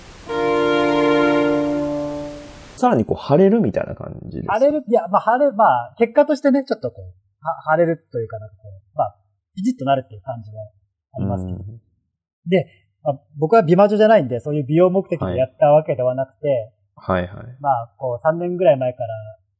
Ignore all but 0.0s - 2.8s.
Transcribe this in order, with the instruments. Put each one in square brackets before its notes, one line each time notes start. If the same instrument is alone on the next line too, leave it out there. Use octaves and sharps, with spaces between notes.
[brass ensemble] D3 D4 [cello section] F4 [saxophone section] A#4